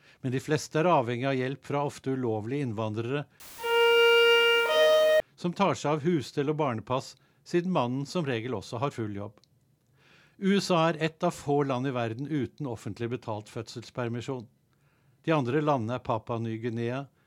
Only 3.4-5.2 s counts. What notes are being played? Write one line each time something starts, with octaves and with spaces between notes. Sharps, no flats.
A#4
D#5